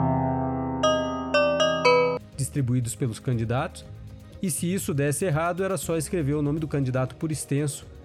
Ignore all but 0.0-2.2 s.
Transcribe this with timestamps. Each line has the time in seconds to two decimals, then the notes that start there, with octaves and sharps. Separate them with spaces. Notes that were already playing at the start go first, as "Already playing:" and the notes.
Already playing: E2 C3 E3 F5
0.83 D#5 D#6
1.34 D5 D6
1.60 D#5 D#6
1.85 B4 B5